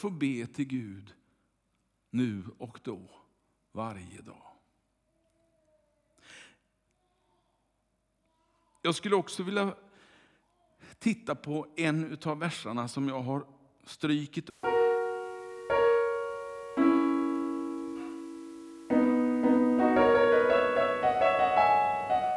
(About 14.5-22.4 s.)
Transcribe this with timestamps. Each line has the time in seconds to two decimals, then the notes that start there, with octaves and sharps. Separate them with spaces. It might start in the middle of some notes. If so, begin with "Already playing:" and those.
14.63 F#4 A#4
15.70 A#4 C#5
16.77 C#4 E4
18.90 B3 D#4
19.43 B3 D#4
19.78 D#4 F#4
19.96 A#4 C#5
20.14 A#4 C#5
20.32 B4 D#5
20.50 C#5 E5
20.76 C#5 E5
21.03 D#5 F#5
21.21 C#5 E5
21.39 D#5 F#5
21.56 E5 G#5
22.10 D#5 F#5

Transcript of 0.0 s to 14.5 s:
få be till Gud nu och då, varje dag. Jag skulle också vilja titta på en av verserna som jag har strykit